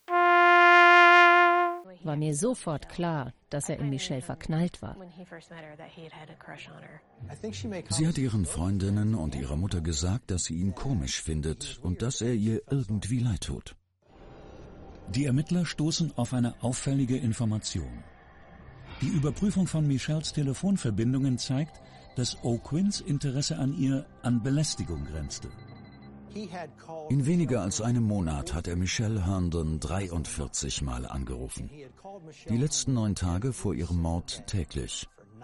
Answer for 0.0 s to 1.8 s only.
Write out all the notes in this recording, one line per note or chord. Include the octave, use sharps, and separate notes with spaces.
F4